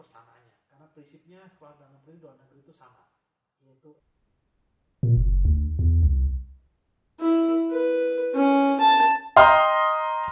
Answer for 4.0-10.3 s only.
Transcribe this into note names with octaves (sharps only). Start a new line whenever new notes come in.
A#2
F#1
D2
E2
C2
E4
B4
C#4
A5
D#5 G5 A#5 C6 D#6 F6